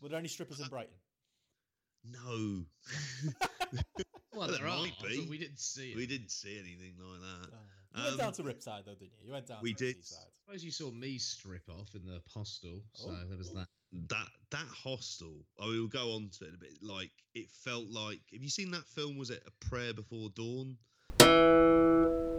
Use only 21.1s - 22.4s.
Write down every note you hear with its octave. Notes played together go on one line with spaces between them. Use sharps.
E3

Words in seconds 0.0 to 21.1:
Were there any strippers in Brighton? No, Well, Well, there there are, might be. but we didn't see it. we didn't see anything like that. Uh, you went down Um, to Riptide though, didn't you? You went down we to the did. seaside. suppose you saw me strip off in the hostel, so Oh. there was that. That that hostel. I will go on to it a bit. Like it felt like. Have you seen that film? Was it A Prayer Before Dawn?